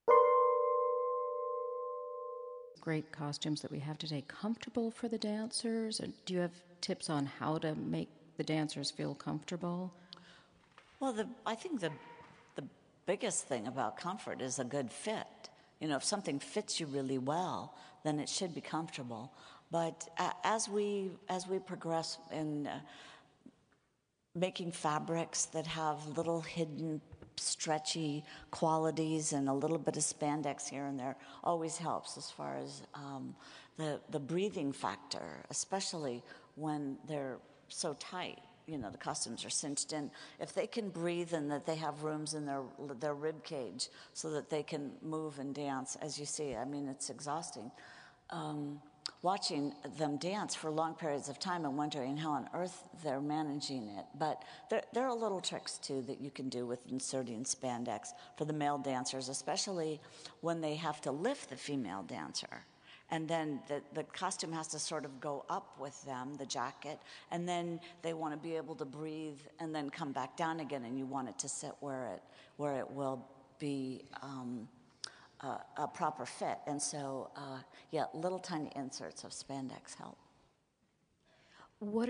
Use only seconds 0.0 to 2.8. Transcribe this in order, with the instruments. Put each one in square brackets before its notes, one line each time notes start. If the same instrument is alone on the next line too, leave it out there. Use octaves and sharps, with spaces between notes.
[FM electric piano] A#4 B4 D5 C6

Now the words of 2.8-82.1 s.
great costumes that we have today comfortable for the dancers? Do you have tips on how to make the dancers feel comfortable? Well, the, I think the, the biggest thing about comfort is a good fit. You know, if something fits you really well, then it should be comfortable. But as we as we progress in uh, making fabrics that have little hidden stretchy qualities and a little bit of spandex here and there always helps as far as um, the, the breathing factor, especially when they're so tight. You know, the costumes are cinched in. If they can breathe and that they have rooms in their, their rib cage so that they can move and dance, as you see, I mean, it's exhausting. Um, watching them dance for long periods of time and wondering how on earth they're managing it. But there, there are little tricks too that you can do with inserting spandex for the male dancers, especially when they have to lift the female dancer. And then the, the costume has to sort of go up with them, the jacket, and then they want to be able to breathe and then come back down again, and you want it to sit where it, where it will be. Um, uh, a proper fit. And so, uh, yeah, little tiny inserts of spandex help. What